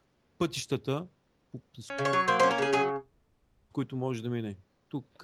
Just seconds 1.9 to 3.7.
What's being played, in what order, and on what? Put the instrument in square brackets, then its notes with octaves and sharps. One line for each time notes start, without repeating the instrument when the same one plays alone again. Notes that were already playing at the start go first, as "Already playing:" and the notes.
Already playing: [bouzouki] C#4
C#3
C#5
F#3
A#3 C5
C#4 C5
A#4
C#3 G#4
F#3 G#4